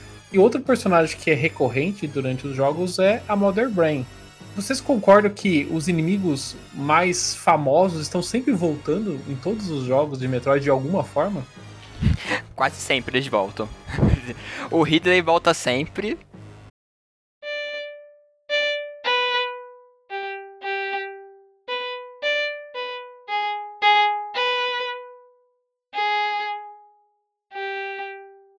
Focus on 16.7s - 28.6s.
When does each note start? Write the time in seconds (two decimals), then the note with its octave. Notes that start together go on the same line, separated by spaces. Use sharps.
17.44 D5
18.50 D5
19.05 B4
20.10 G4
20.63 G4
21.69 B4
22.23 D5
22.75 B4
23.29 G#4
23.82 G#4
24.35 B4
25.95 G#4
27.54 G4